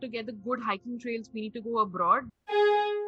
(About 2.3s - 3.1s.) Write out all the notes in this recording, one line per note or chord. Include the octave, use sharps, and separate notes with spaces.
G#4